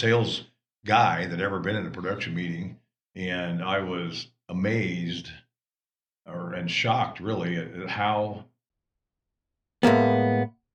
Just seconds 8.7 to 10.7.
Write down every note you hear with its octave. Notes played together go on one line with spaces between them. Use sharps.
A2 G#3 A#3 B3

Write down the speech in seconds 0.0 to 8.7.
sales guy that ever been in a production meeting, and I was amazed or and shocked really at, how